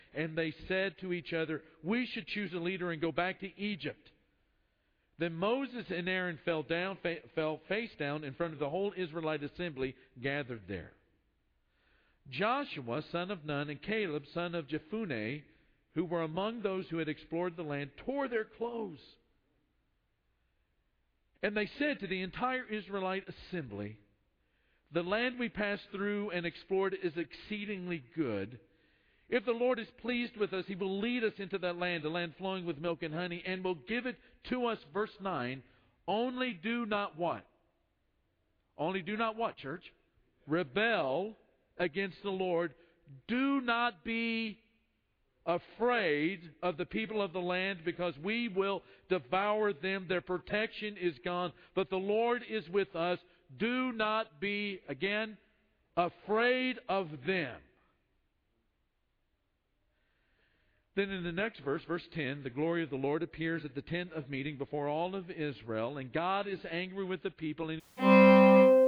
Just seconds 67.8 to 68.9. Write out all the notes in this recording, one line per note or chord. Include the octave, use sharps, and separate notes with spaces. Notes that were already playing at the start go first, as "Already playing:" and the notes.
G3 C4 C5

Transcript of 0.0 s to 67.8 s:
And they said to each other, We should choose a leader and go back to Egypt. Then Moses and Aaron fell down, fell face down in front of the whole Israelite assembly gathered there. Joshua, son of Nun, and Caleb, son of Jephunneh, who were among those who had explored the land, tore their clothes and they said to the entire Israelite assembly, The land we passed through and explored is exceedingly good. If the Lord is pleased with us, He will lead us into that land, a land flowing with milk and honey, and will give it to us. Verse 9. Only do not what? Only do not what, church? Rebel against the Lord. Do not be afraid of the people of the land because we will devour them. Their protection is gone, but the Lord is with us. Do not be, again, afraid of them. Then in the next verse, verse 10, the glory of the Lord appears at the tent of meeting before all of Israel, and God is angry with the people, and